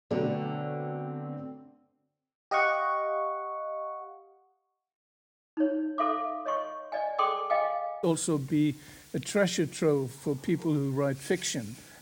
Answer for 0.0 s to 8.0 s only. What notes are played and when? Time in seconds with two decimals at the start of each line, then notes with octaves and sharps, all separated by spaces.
0.11 B2 D3 F#3 A3 C4 D4
2.51 G4 D#5 F5 F#5 C#6
5.57 D#4 C#5
5.98 A4 E5 F5 C6 D6
6.46 C#5 D#5 C6 C#6
6.92 D5 D#5 G#5
7.18 G#4 A4 G5 C6 D6 D#6
7.50 D#5 F5 G5 G#5 D6